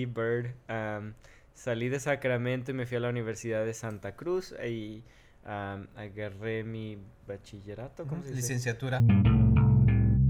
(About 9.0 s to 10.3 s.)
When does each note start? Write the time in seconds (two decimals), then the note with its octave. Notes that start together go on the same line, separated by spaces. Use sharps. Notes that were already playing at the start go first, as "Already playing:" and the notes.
Already playing: A#2
9.09 G2 G3
9.24 C2 A2 A3
9.56 C2
9.88 C3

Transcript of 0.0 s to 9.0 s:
Bird. salí de Sacramento y me fui a la Universidad de Santa Cruz. Y agarré mi bachillerato, ¿cómo se dice? Licenciatura.